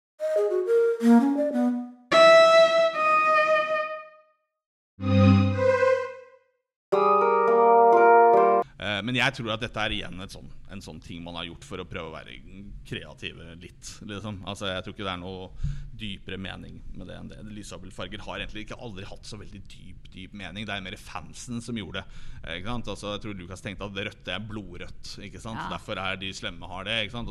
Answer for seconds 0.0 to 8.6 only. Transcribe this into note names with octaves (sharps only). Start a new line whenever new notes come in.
D#5
G#4
F#4
A#4
A#3
C#4
D5
B3
E5
D#5
G2 C4 D#6
B4 C5
G3 G#4 D#6 E6
A#4
A#3
F4 A#4
G3 C5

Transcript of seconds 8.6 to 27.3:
Eh, men jeg tror at dette er igjen sånn, en sånn ting man har gjort for å prøve å være kreative litt. Liksom. Altså, jeg tror ikke det er noe dypere mening med det enn det. Lysabelfarger har egentlig ikke aldri hatt så veldig dyp dyp mening. Det er mer fansen som gjorde det. Ikke sant? Altså, jeg tror Lucas tenkte at det rødte er blodrødt. Ikke sant? Ja. Derfor er de slemme har det. Ikke sant?